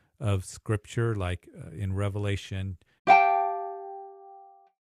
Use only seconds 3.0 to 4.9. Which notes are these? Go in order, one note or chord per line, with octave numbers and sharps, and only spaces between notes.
G4 F5 G5 A5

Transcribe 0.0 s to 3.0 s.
of scripture, like uh, in Revelation